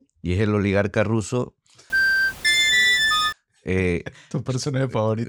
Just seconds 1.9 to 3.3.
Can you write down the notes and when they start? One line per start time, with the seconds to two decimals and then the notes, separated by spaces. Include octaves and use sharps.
1.92 G6
2.45 A6 C7
2.72 B6
3.11 D#6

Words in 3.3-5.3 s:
eh, tu personaje favorito.